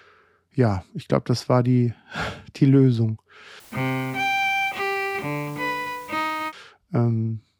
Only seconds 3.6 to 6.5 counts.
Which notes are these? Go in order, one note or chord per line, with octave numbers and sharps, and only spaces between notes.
C3
G5
G4
D3
B4
D#4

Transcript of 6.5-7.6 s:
Ähm,